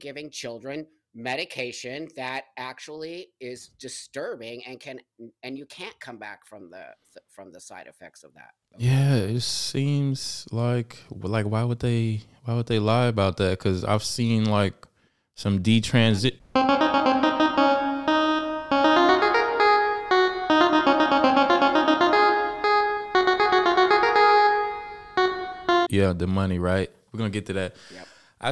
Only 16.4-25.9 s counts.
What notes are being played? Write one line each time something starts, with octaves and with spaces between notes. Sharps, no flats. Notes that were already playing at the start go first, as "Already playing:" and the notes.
C4
C#4
D#4
C#4
C4
D#4
D#4
C#4
D#4
C#4
D#4
F4
F#4
G#4
A#4
G#4
F#4
D#4
F4
D#4
C#4
D#4
C#4
C4
C#4
F4
C#4
D#4
D#4
F4
G#4
G#4
F#4
F#4
G#4
F#4
F4
F#4
G#4
A#4
G#4
F#4
F4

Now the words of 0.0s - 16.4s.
giving children medication that actually is disturbing and can and you can't come back from the from the side effects of that. yeah. It seems like like why would they why would they lie about that? Because I've seen like some detransit.